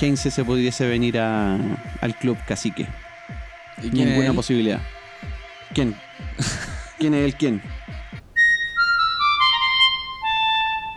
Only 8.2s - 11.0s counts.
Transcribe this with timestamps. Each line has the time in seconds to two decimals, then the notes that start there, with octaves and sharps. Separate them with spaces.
8.37 A#6
8.77 F6
8.98 E6
9.19 D6
9.40 C6
9.52 A#5
9.60 C6
10.22 A5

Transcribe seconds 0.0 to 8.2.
Heinze se pudiese venir a- al club cacique. ¿Y quién Ninguna posibilidad. ¿Quién? ¿Quién es el quién?